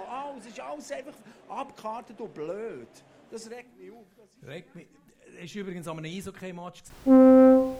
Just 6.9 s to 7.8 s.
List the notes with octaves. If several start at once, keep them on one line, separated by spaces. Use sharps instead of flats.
C4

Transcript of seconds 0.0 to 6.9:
Alles ist alles einfach abgekartet und blöd. Das regt mich auf. Das ist Regt mich. Es war übrigens an einem Eishockey-Match.